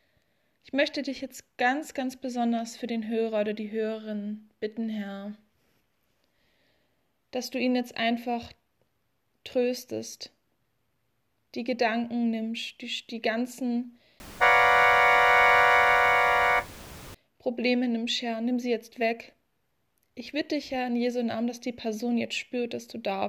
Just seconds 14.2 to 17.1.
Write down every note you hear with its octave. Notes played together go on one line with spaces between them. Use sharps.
B4 C#5 D5 F5 F#5 A#5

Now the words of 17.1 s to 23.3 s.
Probleme nimmst, Herr, nimm sie jetzt weg. Ich bitte dich, Herr, in Jesu Namen, dass die Person jetzt spürt, dass du da